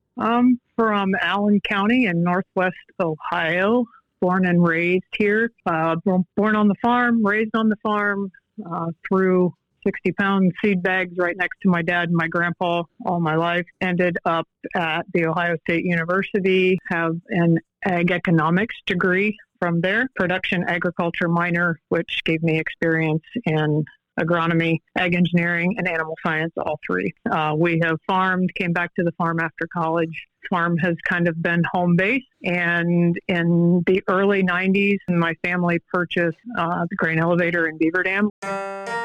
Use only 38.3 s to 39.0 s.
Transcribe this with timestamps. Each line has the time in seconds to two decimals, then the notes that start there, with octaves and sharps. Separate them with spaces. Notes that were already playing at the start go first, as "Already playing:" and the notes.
38.43 G3
38.87 A#3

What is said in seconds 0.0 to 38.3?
I'm from Allen County in northwest Ohio, born and raised here. Uh, born on the farm, raised on the farm, uh, threw 60 pound seed bags right next to my dad and my grandpa all my life. Ended up at the Ohio State University, have an ag economics degree from there, production agriculture minor, which gave me experience in agronomy, ag engineering, and animal science, all three. Uh, we have farmed, came back to the farm after college. Farm has kind of been home base. And in the early 90s, my family purchased uh, the grain elevator in Beaver Dam,